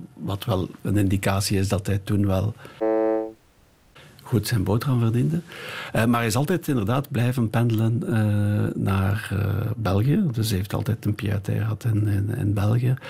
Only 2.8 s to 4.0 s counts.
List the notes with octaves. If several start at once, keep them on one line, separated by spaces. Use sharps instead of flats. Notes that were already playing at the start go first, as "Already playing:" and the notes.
Already playing: A2